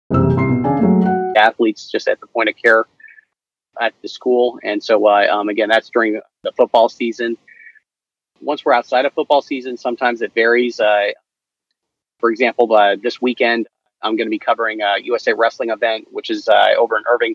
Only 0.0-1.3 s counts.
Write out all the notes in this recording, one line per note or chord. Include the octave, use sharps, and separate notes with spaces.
F#1 C2 C3 E3 E6
C2 C6 C7
B2
C#3 D4 G#5
F#3 G#3 A3
F#4 F#5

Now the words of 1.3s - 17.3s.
athletes just at the point of care at the school. And so, uh, um, again, that's during the football season. Once we're outside of football season, sometimes it varies. For example, uh, this weekend, I'm going to be covering a USA Wrestling event, which is uh, over in Irving,